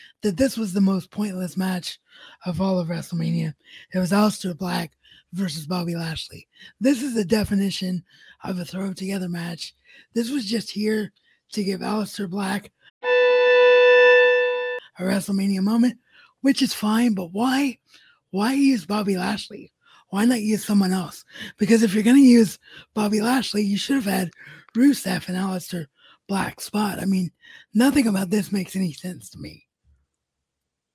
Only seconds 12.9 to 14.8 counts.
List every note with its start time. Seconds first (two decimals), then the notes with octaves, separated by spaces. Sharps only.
13.05 B4 A5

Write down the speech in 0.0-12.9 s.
that this was the most pointless match of all of WrestleMania. It was Aleister Black versus Bobby Lashley. This is the definition of a throw together match. This was just here to give Aleister Black